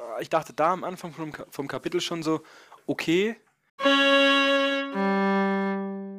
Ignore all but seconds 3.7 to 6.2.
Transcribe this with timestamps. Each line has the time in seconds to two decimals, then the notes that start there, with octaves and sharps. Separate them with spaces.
3.82 C#4 C#5
4.95 G3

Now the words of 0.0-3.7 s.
ich dachte da am Anfang vom, vom Kapitel schon so, okay,